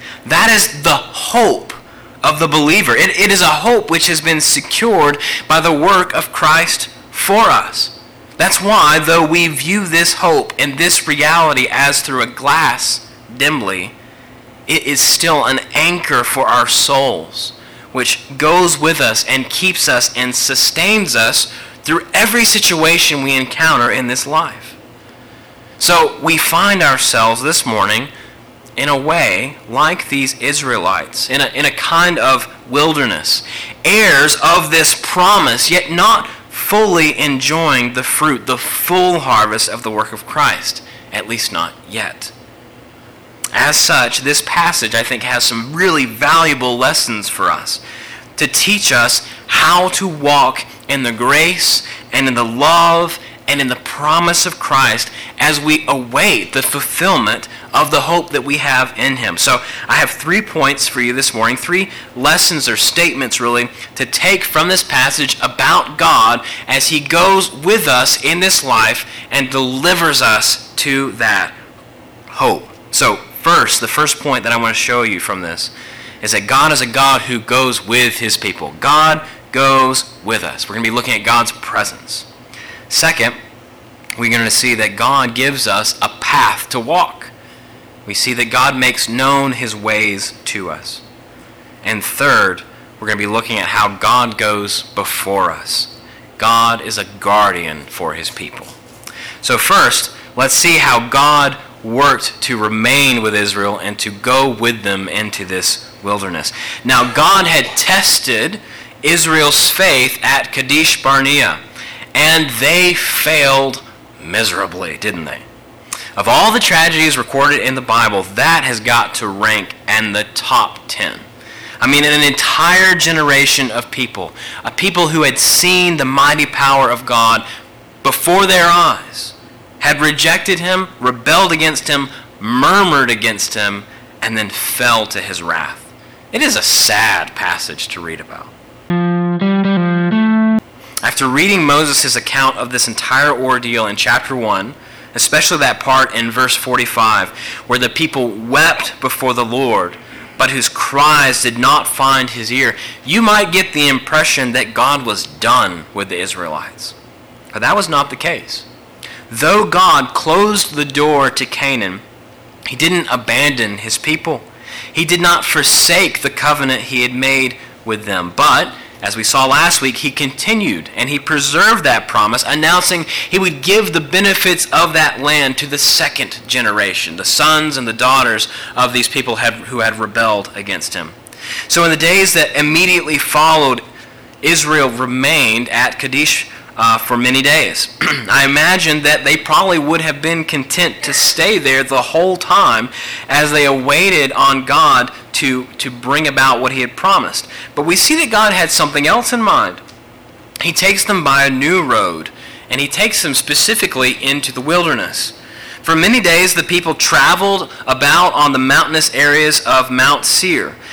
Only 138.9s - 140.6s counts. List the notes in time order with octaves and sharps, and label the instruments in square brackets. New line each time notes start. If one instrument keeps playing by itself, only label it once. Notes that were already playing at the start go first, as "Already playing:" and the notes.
Already playing: [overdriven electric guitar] F3
G3
G3
F3
A3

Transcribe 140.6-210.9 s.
After reading Moses' account of this entire ordeal in chapter 1, especially that part in verse 45, where the people wept before the Lord, but whose cries did not find his ear, you might get the impression that God was done with the Israelites. But that was not the case. Though God closed the door to Canaan, he didn't abandon his people. He did not forsake the covenant he had made with them, but as we saw last week, he continued and he preserved that promise, announcing he would give the benefits of that land to the second generation, the sons and the daughters of these people who had rebelled against him. So, in the days that immediately followed, Israel remained at Kadesh uh, for many days. I imagine that they probably would have been content to stay there the whole time as they awaited on God to, to bring about what He had promised. But we see that God had something else in mind. He takes them by a new road, and He takes them specifically into the wilderness. For many days, the people traveled about on the mountainous areas of Mount Seir.